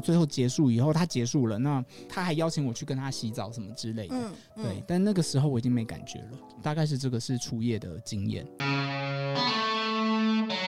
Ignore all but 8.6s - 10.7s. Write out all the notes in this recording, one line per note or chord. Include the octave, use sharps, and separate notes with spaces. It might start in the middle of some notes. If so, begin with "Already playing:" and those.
Already playing: C#3
B3
A3
F#3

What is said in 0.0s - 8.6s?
最后结束以后，他结束了，那他还邀请我去跟他洗澡什么之类的。嗯嗯、对，但那个时候我已经没感觉了。大概是这个是初夜的经验。